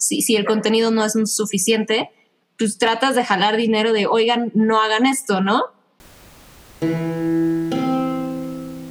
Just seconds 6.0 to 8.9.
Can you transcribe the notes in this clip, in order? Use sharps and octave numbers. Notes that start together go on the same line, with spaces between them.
E3
C4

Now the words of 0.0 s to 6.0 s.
Si, si el contenido no es suficiente, pues tratas de jalar dinero de, oigan, no hagan esto, ¿no?